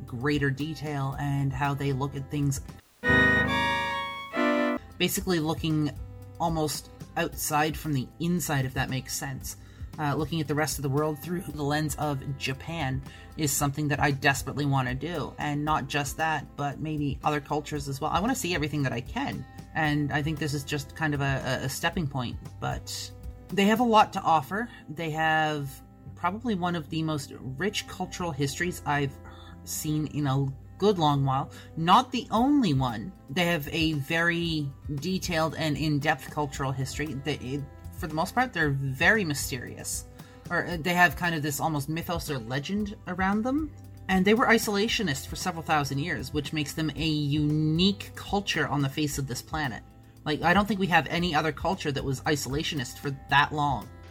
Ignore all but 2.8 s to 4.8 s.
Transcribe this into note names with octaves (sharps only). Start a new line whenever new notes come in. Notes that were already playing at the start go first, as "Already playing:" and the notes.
D#2 G#2 C3 B4 D#6 A#6
C#5 A#5 D6
C#6
B3 D4 F4 D5 E5